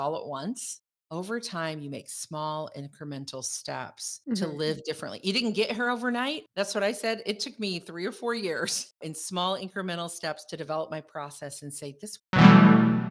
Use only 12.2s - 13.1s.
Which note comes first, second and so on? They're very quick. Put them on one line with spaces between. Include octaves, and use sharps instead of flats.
F#3 B2 E3 G3 A3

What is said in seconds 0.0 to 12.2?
all at once over time you make small incremental steps mm-hmm. to live differently you didn't get here overnight that's what i said it took me three or four years in small incremental steps to develop my process and say this